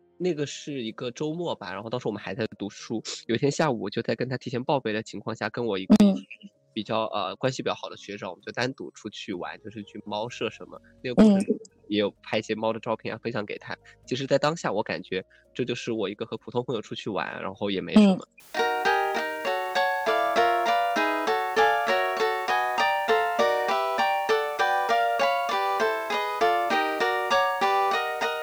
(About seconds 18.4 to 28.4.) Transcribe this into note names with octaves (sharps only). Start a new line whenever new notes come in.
D#4 F#4 A#4
G4 A#4 D#5 G#5
D#4 F#4 A#4
F#4 A4 C#5
C#5 F#5 A5 C#6
E4 A4 D5 F5
F4 A#4 C#5 E5
B4 D5 F5 A#5
D#4 G#4 B4 E5
F#4 A4 C#5
A4 D5 F5 G#5
F#4 A#4 C#5 E5
F#4 A4 C#5
F#4 B4 D#5 G#5
D5 G5 A#5 D#6
A4 C5 F5 A#5
D#4 F#4 A#4 D5
G4 B4 E5
D5 G5 A#5 C#6
A4 D5 F#5
F#4 B4 D5 G5
A#4 D5 F5
C#5 F5 G#5 B5
G4 B4 D5
E4 A4 C5
G#4 B4 D#5
F4 A4 D5
D#4 G4 A#4 D#5
F#4 A#4 D5
C#5 F#5 A#5 D6
G4 B4 D5
A#4 D#5 F#5
A#4 D#5 F#5 A#5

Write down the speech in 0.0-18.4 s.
那个是一个周末吧，然后当时我们还在读书，有一天下午就在跟他提前报备的情况下，跟我一个比较呃关系比较好的学长，我们就单独出去玩，就是去猫舍什么那个过程。也有拍一些猫的照片啊，分享给他。其实，在当下，我感觉这就是我一个和普通朋友出去玩，然后也没什么。